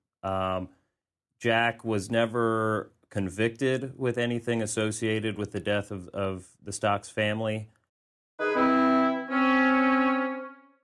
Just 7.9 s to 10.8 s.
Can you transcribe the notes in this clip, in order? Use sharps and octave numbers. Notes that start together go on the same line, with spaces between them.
D#4 G#4 B4
E3 C4 E4
C4 C#4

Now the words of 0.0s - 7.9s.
Um, Jack was never convicted with anything associated with the death of, of the Stocks family.